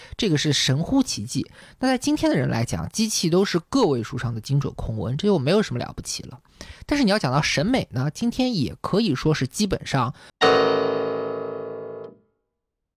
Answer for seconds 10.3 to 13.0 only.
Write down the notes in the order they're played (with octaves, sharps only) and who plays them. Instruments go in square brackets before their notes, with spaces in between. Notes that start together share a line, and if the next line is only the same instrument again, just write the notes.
[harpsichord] A1 D#3 F#5 A#5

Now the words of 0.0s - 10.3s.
这个是神乎其技。那在今天的人来讲，机器都是个位数上的精准控温，这就没有什么了不起了。但是你要讲到审美呢，今天也可以说是基本上